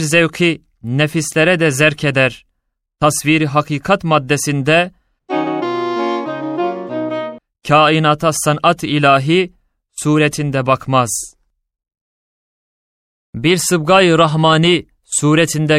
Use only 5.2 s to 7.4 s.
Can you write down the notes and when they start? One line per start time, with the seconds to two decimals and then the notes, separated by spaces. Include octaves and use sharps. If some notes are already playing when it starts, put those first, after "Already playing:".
5.30 D#3 F#3 C#4 D#4 F#4
5.45 D#4 F#4
5.61 B2 F4
5.94 A#3 C#4
6.25 C#3 D#4
6.42 D#4
6.57 F#3 A#3 C#4 F4
6.73 F4
6.89 B2 D#4
7.10 D#4
7.21 A#3